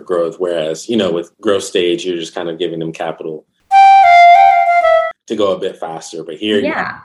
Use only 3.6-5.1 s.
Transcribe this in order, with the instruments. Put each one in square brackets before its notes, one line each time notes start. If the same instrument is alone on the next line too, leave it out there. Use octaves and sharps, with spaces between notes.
[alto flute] G5
F5
G5
F5
F5
E5